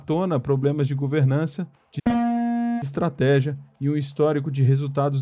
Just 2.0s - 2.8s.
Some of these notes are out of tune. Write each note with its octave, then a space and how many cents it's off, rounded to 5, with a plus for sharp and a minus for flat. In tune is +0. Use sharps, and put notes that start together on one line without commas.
A#3 +25